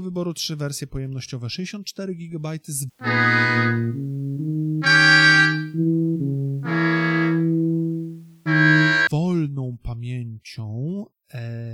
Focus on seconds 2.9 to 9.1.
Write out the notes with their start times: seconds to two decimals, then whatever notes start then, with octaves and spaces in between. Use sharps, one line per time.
3.02 A#2 B3 D#4 G#4 B4
3.48 A#2
3.93 C#3
4.39 D#3
4.83 D#3 C#4 G4 C#5 G5
5.74 E3
6.20 C#3
6.65 E3 A#3 E4 G#4 C#5
8.46 D#3 E4 A#4 C#5 G5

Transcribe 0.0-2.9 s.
wyboru trzy wersje pojemnościowe: 64 GB z